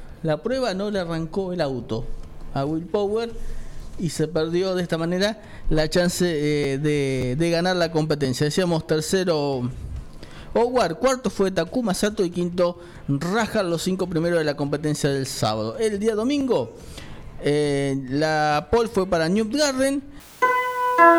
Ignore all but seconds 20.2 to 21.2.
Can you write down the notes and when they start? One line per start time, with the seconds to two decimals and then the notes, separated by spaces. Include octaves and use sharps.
20.42 B4
20.98 E4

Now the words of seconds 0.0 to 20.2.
la prueba no le arrancó el auto a Will Power y se perdió de esta manera la chance eh, de, ganar la competencia. Decíamos tercero Howard, cuarto fue Takuma Sato y quinto Raja, los cinco primeros de la competencia del sábado. El día domingo eh, la pole fue para Newt Garden,